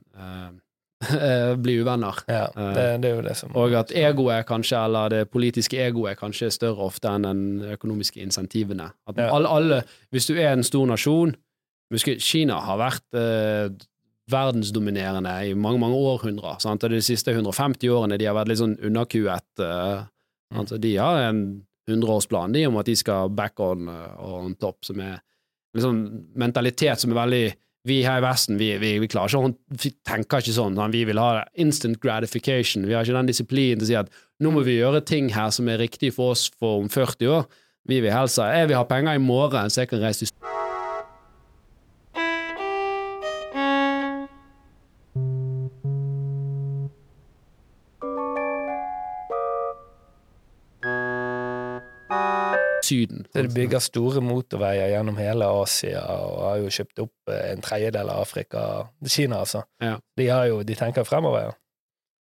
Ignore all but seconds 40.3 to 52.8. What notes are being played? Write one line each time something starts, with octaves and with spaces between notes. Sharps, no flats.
F#4 G#4 A#4 E5
E4
G4
D#5
C#4
C3
C#3
C#4 B4 D5 D6
B4 A5 C#6
C#4 D5 G#5 A6 D7
F#5 G#5
A#4 C#5 F5 D6 D#6
B2 G#6
G3 F#4 G#5 D#6
C5 D5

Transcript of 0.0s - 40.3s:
eh, bli uvenner. Ja, det, det er jo det som Og at egoet kanskje, eller det politiske egoet kanskje er større ofte enn de økonomiske insentivene. At Ja. alle, alle, hvis du er en stor nasjon Husk, Kina har vært eh, verdensdominerende i mange mange århundrer. Sant? Og de siste 150 årene de har vært litt sånn underkuet. eh, Mm. altså, de har en hundreårsplan de om at de skal back on eh, on top, som er en sånn mentalitet som er veldig vi her i Vesten vi, vi, vi klarer ikke å tenke vi tenker ikke sånn. Vi vil ha instant gratification. Vi har ikke den disiplinen til å si at nå må vi gjøre ting her som er riktig for oss for om 40 år. Vi vil helst ha Jeg vil ha penger i morgen, så jeg kan reise til